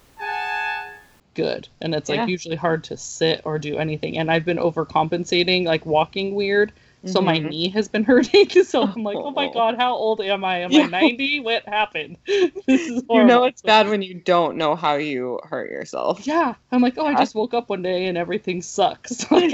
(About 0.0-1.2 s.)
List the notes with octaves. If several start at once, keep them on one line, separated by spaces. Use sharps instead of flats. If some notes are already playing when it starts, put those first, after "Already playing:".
G#4 F#5 G#5 A5